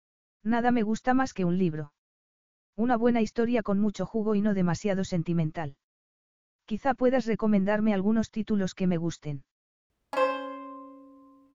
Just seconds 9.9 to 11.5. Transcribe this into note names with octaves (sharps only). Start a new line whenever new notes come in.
C#4 C5